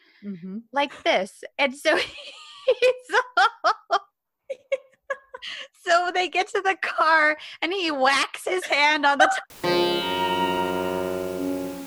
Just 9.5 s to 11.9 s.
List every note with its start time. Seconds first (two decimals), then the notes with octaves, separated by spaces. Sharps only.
9.64 C#2 F3 F4
10.03 F#2 A#5
11.37 C#4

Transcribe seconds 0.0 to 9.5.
Mhm. like this. And so, he's so they get to the car, and he whacks his hand on the